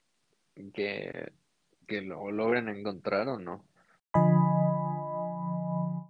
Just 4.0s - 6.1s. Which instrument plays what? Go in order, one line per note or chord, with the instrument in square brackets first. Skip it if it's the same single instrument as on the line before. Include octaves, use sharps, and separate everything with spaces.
[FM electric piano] D3 F3 D#5 G#5 B5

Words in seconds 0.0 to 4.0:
que, que lo logren encontrar o no?